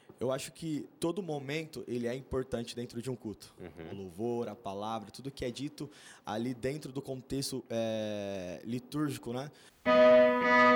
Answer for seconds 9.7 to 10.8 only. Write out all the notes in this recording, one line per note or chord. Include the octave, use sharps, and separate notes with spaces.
B3 D#5
B3 D#5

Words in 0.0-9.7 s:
Eu acho que todo momento ele é importante dentro de um culto. Uhum. O louvor, a palavra, tudo que é dito ali dentro do contexto é, litúrgico, né,